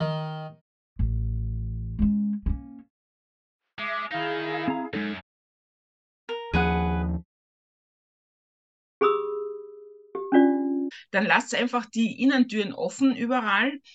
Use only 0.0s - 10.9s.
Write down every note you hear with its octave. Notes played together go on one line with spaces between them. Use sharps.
D#3
A1
G#3 C#4
A#3 C#4
G#3 E5 D6
D#3 D#4 E4 G#4 F5
C4 A#5
F#2 G#3 D#4 A4
A#4
D#2 F3 G#4 B4 F#5
G4 G#4 B5 D#6 E6
G4
C#4 D4 F4 D5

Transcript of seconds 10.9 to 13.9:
dann lasst einfach die Innentüren offen überall,